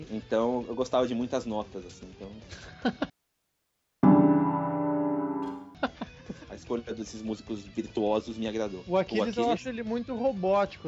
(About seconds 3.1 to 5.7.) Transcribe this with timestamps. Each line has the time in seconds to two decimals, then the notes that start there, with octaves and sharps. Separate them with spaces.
4.03 G2 C#3 E3 G3 D4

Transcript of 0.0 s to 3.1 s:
então eu gostava de muitas notas, assim. Então